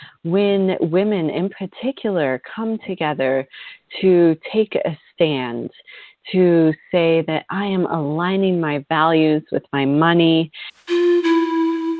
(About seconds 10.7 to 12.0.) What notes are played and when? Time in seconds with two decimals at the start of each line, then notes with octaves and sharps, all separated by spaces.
10.89 F4
11.24 E4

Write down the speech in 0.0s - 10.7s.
when women in particular come together to take a stand, to say that I am aligning my values with my money,